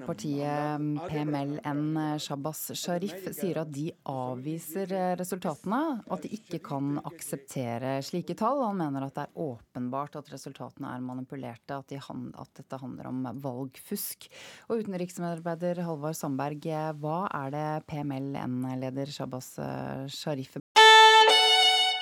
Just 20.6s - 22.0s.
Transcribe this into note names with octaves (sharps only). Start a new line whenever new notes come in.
A4
F#5